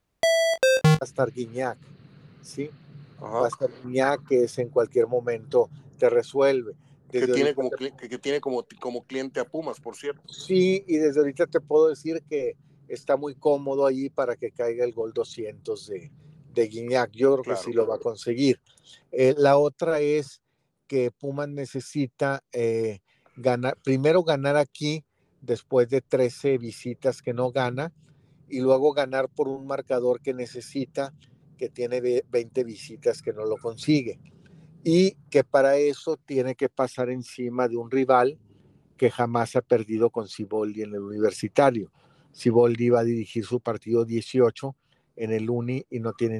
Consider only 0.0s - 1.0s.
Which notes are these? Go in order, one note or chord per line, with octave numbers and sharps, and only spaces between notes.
E5
C5
D#3